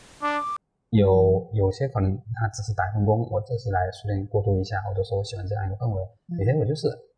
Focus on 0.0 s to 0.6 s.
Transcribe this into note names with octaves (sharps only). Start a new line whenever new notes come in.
D4 D6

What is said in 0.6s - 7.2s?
有有些可能他只是打份工，我只是来书店过渡一下，或者说我喜欢这样一个氛围，有些我就是